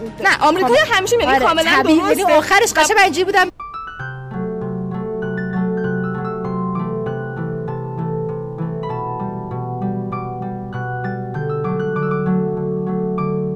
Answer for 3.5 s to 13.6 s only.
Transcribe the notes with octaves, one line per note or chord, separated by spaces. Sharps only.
D6
E6
F#6
C3 G6
F#3 A3
C3
F#3 A3
C3 F#6
A6
F#3 A3 A6
G6
C3 F#6
E6
F#3 A3
E6
C3 C6
E3 A3 D6
C3 F#6
E3 A3
C3 A5
E3 A3
C3
E3 A3
B5
B2 A5
G3
B2
G3
B2 D6
G3
B2 F#6
G3 A6
D3 G6
E6
F#3 A3 D6
F#6
D3 D6
E6
D6
F#3 A3
D3
F#3 A3
D3 D6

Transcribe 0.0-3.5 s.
نه آمریکایی همیشه میان این کاملا. درسته. یعنی آخرش قشنگ من بودم.